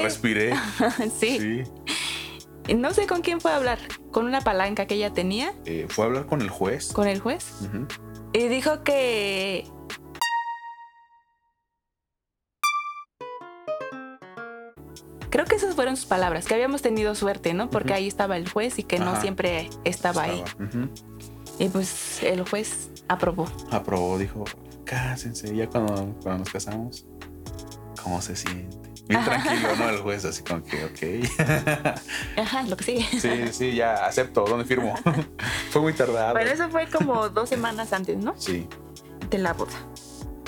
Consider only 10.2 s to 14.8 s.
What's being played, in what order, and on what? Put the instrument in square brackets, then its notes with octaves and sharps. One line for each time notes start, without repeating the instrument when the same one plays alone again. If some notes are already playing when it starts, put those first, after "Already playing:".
[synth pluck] A#5
D6
[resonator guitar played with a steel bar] B4
F4
D#5
C5
C4
F#3
A#3